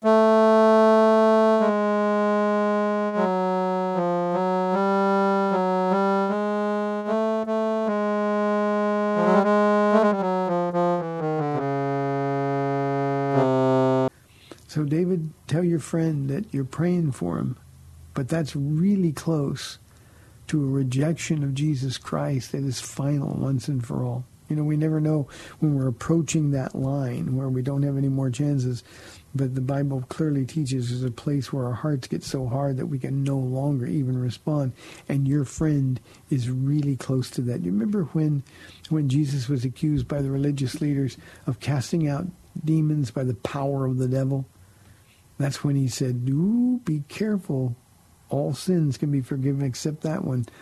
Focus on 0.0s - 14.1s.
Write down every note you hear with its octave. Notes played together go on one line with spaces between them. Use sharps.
A3
G#3
F#3
F3
F#3
G3
F#3
G3
G#3
A3
A3
G#3
F3
F#3
G3
G#3
A3
G#3
G3
F#3
F3
F3
E3
D#3
D3
C3
C#3
C3